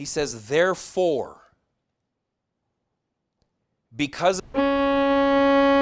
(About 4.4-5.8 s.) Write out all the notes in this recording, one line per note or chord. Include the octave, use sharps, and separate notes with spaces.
C#4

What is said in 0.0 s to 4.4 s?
says, Therefore, because